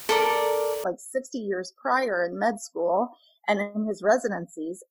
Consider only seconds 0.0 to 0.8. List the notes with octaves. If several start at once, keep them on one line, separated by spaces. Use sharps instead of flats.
A4 A#4 D5